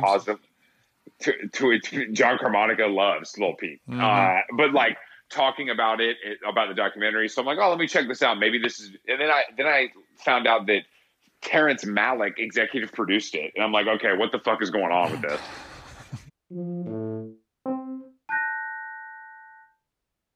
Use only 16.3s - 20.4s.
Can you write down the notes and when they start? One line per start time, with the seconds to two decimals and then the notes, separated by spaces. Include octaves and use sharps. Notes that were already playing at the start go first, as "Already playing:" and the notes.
16.51 F3
16.86 A2
17.66 C4
18.29 A5 F#6 G6 A#6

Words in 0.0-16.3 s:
positive. To, to, to Jon Caramanica loves Lil Peep, Mm-hmm. uh, but like talking about it, it about the documentary. So I'm like, oh, let me check this out. Maybe this is. And then I then I found out that Terrence Malick executive produced it, and I'm like, okay, what the fuck is going on with this?